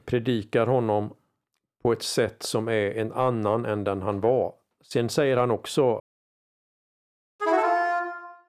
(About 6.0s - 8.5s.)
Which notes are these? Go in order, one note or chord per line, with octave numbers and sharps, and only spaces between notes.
G#4
E4
F#4
A4
F4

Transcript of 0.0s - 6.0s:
predikar honom på ett sätt som är en annan än den han var. Sen säger han också,